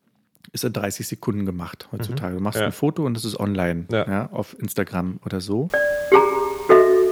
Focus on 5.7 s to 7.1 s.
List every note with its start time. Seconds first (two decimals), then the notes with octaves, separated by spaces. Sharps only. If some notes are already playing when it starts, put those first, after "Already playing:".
5.74 D5
6.12 G4 G#4 A#5
6.69 F#4 A4 D#5 E5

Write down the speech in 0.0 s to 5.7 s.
ist in 30 Sekunden gemacht heutzutage. Mhm. Du machst ja. ein Foto und es ist online ja. ja. auf Instagram oder so.